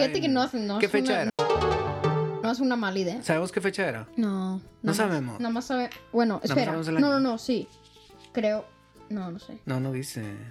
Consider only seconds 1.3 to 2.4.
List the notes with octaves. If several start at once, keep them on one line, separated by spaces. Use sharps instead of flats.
D3 G#4 A#4
G4 A4
D#2
F#4 G#4
G2 G4 A4
D3
D#3 G4 A4